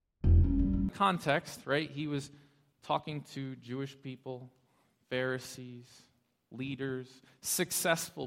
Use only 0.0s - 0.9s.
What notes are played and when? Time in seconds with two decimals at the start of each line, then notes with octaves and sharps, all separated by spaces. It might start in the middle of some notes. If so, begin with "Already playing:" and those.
0.24 E1
0.44 C#4
0.59 G3
0.73 D#4